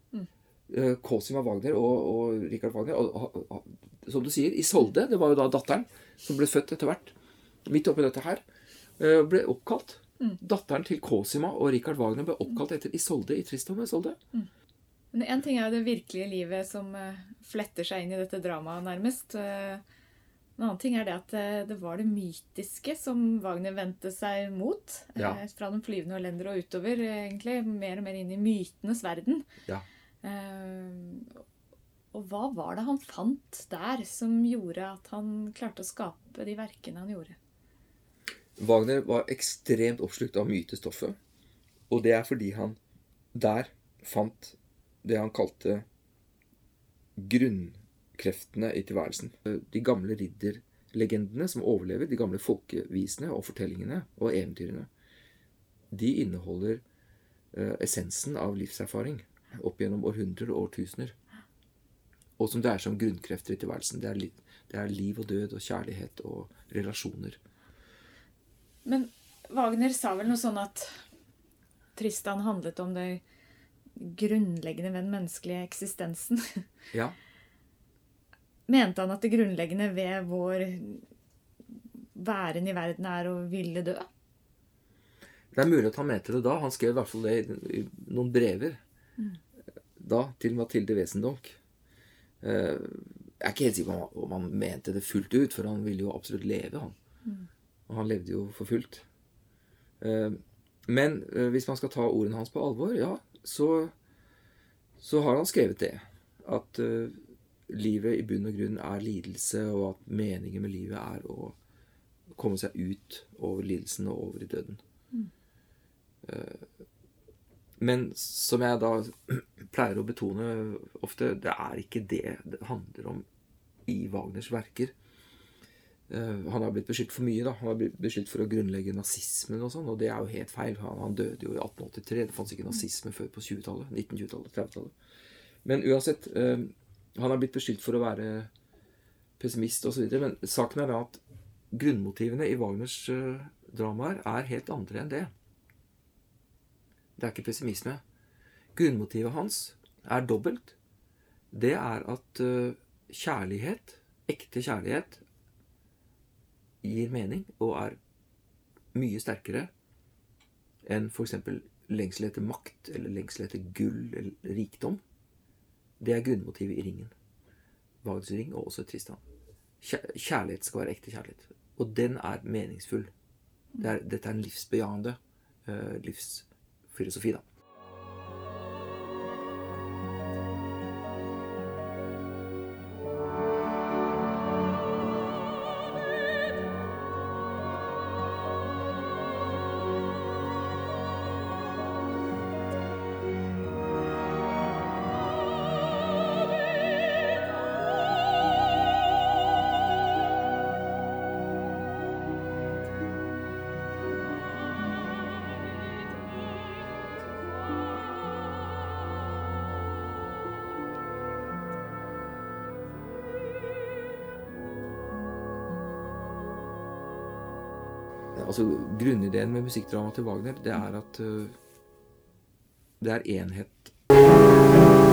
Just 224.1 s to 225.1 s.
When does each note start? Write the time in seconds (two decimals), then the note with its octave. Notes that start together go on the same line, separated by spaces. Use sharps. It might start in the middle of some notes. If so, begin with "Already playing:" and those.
Already playing: C#3 G#4
224.25 E3 G3
224.49 C#3
224.73 E3 G3